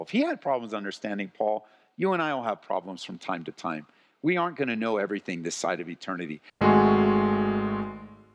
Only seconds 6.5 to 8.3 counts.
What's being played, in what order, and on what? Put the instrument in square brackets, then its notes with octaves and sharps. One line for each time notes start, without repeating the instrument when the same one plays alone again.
[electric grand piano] G#1 G#3 A3 F#4 G#5 C6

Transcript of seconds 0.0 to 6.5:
If he had problems understanding Paul, you and I will have problems from time to time. We aren't going to know everything this side of eternity.